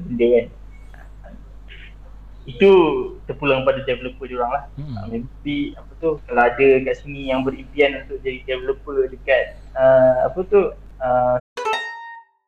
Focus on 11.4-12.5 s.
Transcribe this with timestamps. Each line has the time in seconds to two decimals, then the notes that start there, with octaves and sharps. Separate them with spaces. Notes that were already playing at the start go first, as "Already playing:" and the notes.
11.57 B4
11.65 A4
11.73 A#5